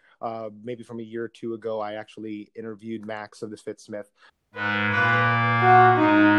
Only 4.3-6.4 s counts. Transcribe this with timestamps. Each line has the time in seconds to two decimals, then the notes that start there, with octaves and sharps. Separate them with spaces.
4.54 G#2 G#3 B4
4.90 A#2 A#3 B4
5.61 F#4
5.96 G#2 G#3 D#4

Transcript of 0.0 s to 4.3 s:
uh, maybe from a year or two ago, I actually interviewed Max of the Fitsmith